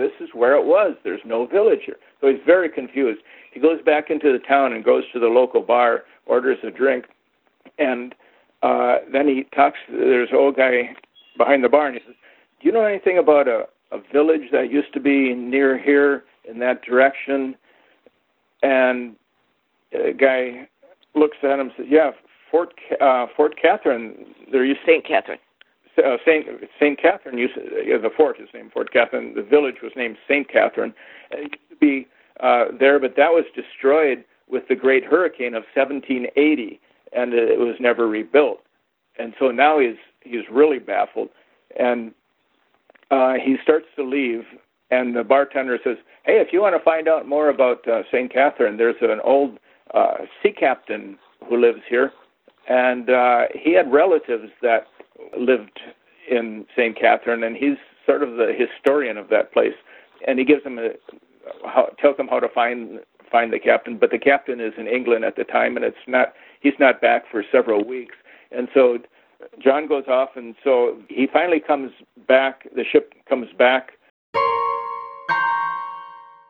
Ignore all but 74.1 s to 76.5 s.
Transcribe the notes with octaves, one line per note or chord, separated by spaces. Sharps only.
A#4 C#5 C6 C#6
A#5 C6 C#6 G6